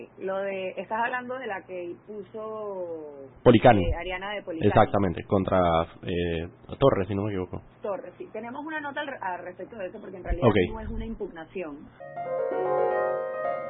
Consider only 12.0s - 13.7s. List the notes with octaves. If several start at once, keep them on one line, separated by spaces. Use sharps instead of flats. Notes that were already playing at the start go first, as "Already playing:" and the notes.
Already playing: C#5 D#5 F5
F5
C5 D#5
A#4 C#5
F#4 A#4
G#4 C5
A#4 C#5
C5 D#5
D#5
C#5 F5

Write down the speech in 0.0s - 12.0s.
Lo de, estás hablando de la que puso Policani. Eh, Ariana de Policani. Exactamente, contra eh, Torres, si no me equivoco. Torres, sí. Tenemos una nota al, respecto de eso porque en realidad no es una impugnación.